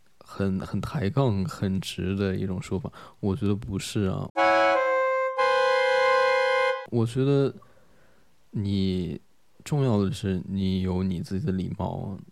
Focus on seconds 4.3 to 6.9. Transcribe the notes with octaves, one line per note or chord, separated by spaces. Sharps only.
E4 C#5 F#5 G#5
C5
B4 C5 G#5 C6